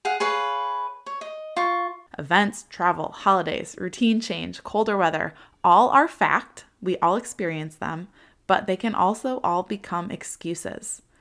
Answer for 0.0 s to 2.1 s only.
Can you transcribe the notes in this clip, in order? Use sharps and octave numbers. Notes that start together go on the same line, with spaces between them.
G#4 F5 F#5
G#4 B4 C#5 F5
C#5
D#5
F4 C#6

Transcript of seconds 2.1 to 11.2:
Events, travel, holidays, routine change, colder weather, all are fact. We all experience them, but they can also all become excuses.